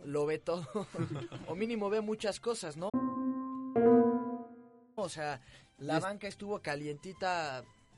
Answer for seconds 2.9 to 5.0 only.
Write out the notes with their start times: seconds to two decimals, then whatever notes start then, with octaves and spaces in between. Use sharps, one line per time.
2.94 C4
3.76 A#3
3.85 B3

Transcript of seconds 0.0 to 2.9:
Lo ve todo. o mínimo ve muchas cosas, ¿no?